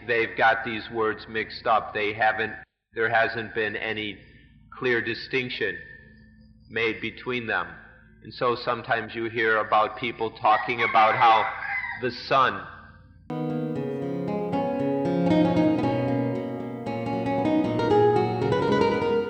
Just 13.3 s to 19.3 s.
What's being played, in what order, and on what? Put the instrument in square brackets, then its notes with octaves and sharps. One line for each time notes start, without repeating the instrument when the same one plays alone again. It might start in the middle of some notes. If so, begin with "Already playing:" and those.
Already playing: [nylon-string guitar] D#3 B3
A#3
C#3
F3
G#3
B3 C#4
C#3
F3
C#4
B2 D#4
C#4
A#3 D#4
B3
B2 C#4
A#3
B2
A#3
A#2 C#4
C#4
F#3
C#4
B3
D#4
A#2 D#4
A#4
A#2 G#4
F#3 F#4
C#3 A#4
B4
A#4
G#3 B4
A#4
B3 B4
A#4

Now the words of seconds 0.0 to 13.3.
they've got these words mixed up. They haven't there hasn't been any clear distinction made between them. And so sometimes you hear about people talking about how the sun